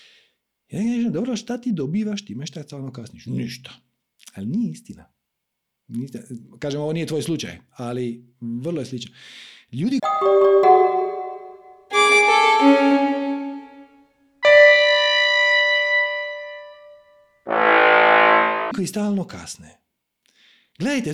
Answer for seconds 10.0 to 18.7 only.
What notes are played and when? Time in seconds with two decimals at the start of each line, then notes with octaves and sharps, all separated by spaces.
10.03 D#5 G5 D#6
10.21 G4 D5
10.41 G4 D5
10.63 F#4 G#4 A4 D#5 F#5
11.92 G#4 D6
12.28 A4
12.62 C#4
14.45 D5 B5
17.48 A1